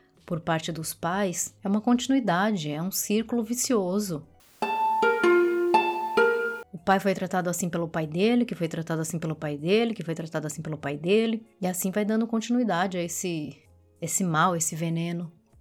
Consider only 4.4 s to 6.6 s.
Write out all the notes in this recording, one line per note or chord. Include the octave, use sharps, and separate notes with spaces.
A5
A#4
F4
A5
A#4